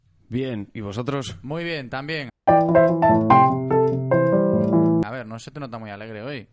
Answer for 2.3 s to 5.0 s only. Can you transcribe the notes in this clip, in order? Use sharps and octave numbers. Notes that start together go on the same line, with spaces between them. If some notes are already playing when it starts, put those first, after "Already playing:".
E3 D5 G5
E3
C5 E5
E3
E5 A5
A2
C3 G5 C6
C3
C3 A4
C3
E3 C5
G3
A2
E3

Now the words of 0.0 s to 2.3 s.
Bien, ¿y vosotros? Muy bien, también.